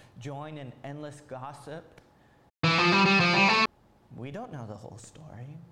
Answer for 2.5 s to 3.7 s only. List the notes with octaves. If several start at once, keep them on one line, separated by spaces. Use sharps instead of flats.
E3
F3
G3
G3
F3
G3
A3